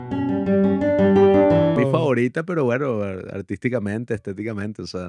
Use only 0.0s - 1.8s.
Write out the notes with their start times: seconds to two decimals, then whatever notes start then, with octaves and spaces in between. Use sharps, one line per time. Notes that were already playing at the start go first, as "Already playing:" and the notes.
Already playing: B2
0.11 C#4
0.29 G3
0.46 G3
0.64 C#4
0.81 D4
0.99 G3
1.16 G4
1.34 D4
1.50 E3